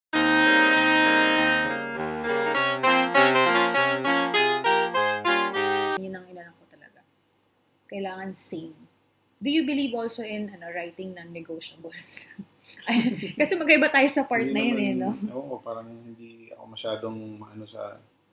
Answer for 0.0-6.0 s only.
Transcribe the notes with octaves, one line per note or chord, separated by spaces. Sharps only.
D#2 C4 D#4
C#3 G3 A#3
D#2
C#3 G3 A#3
D#2
C#3 G3 A#3
D#2
C#3 G3 A#3
D#4
C3 C#4
F3 A#3 C4
C3 C#4
C4
F3 A#3
C#4 F4
C3 C#4
F3 A#3 C#4
C3 F4 G#4
F3 A#3 G4 A#4
G#2 G#4 C5
G3 A#3 C#4 F4
G#2 D#4 G4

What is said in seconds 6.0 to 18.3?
yun ang inano ko talaga. Kailangan same. Do you believe also in ano writing ng negotiables? Kasi magkaiba tayo sa part na yun eh, no? Oo, parang hindi ako masyadong ano sa